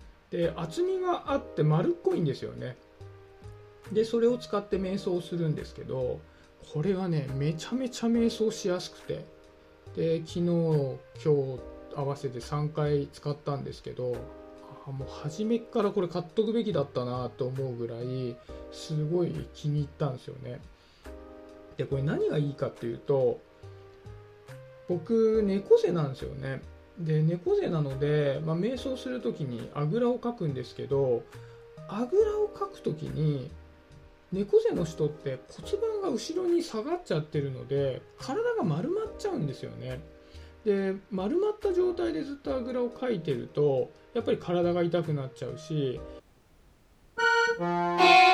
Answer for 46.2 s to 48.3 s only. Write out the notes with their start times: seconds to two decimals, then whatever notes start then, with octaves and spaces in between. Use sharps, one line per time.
47.18 A#4 F#6
47.59 F3
47.98 F4 F#4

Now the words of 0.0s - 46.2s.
で厚みがあって丸っこいんですよね。でそれを使って瞑想するんですけどこれがねめちゃめちゃ瞑想しやすくて。で昨日今日 合わせて3回使ったんですけど あもう初めからこれ買っとくべきだったなと思うぐらいすごい気に入ったんですよね。でこれ何がいいかっていうと僕猫背なんですよね。で猫背なので、まあ、瞑想する時にあぐらをかくんですけどあぐらをかく時に猫背の人って骨盤が後ろに下がっちゃってるので体が丸まっちゃうんですよね。で丸まった状態でずっとあぐらをかいてるとやっぱり体が痛くなっちゃうし